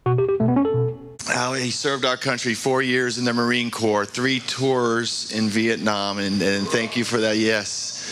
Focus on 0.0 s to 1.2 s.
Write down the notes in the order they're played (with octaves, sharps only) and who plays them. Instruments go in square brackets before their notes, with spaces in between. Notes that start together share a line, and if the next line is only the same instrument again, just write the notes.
[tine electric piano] B2 F#4
G4
G4
B2 A3
B3
C#4
A4
B2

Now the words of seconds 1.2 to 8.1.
he served our country four years in the Marine Corps, three tours in Vietnam, and, and thank you for that. Yes.